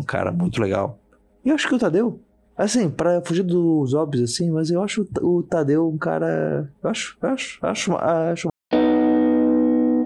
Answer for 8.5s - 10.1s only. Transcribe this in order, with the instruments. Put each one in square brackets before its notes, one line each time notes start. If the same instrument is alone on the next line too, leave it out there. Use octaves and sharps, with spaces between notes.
[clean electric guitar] B3 D#4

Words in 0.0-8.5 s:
cara muito legal. E eu acho que o Tadeu. Assim, pra fugir dos óbvios, assim, mas eu acho o Tadeu um cara. Eu acho, eu acho, acho, acho